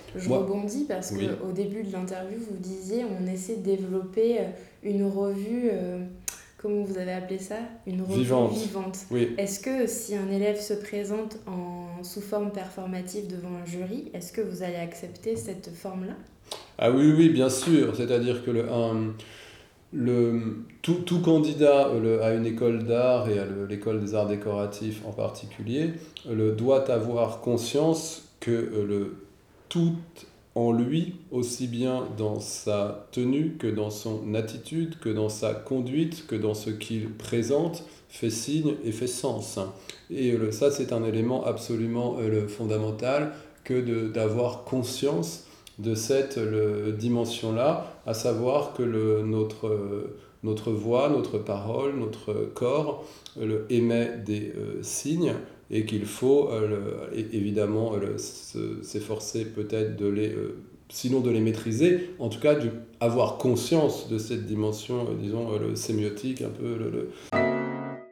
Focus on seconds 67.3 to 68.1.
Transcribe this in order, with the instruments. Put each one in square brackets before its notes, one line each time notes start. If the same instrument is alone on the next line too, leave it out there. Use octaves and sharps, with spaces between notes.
[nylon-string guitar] C#3 C4 A4 [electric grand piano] A#3 F#4 B6 [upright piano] D#5 [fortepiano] E5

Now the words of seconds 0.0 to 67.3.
Je rebondis parce qu'au début de l'interview, vous disiez on essaie de développer euh, une revue, euh, comment vous avez appelé ça? Une revue vivante. Oui. Est-ce que si un élève se présente en, sous forme performative devant un jury, est-ce que vous allez accepter cette forme-là? Ah oui, oui, bien sûr. C'est-à-dire que le, un, le, tout, candidat le, à une école d'art et à l'école des arts décoratifs en particulier le, doit avoir conscience que euh, le, tout en lui, aussi bien dans sa tenue que dans son attitude, que dans sa conduite, que dans ce qu'il présente, fait signe et fait sens. Et le, ça, c'est un élément absolument euh, fondamental que d'avoir conscience de cette dimension-là, à savoir que le, notre, voix, notre parole, notre corps le, émet des euh, signes et qu'il faut euh, évidemment s'efforcer peut-être de les, euh, sinon de les maîtriser, en tout cas d'avoir conscience de cette dimension, disons, le sémiotique, un peu le,